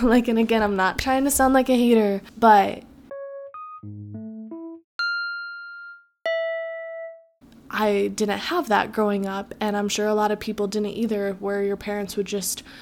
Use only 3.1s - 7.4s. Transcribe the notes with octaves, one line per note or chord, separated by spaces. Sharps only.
C#5
D#6
G#2
A3
E4
F6
E5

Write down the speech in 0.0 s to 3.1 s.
like, and again, I'm not trying to sound like a hater, but